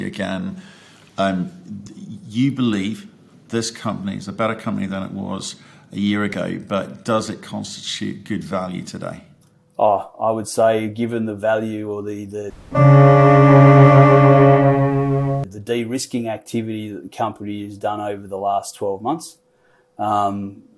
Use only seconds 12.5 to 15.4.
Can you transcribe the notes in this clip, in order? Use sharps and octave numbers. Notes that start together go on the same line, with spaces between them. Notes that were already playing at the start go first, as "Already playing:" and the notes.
C#3 D4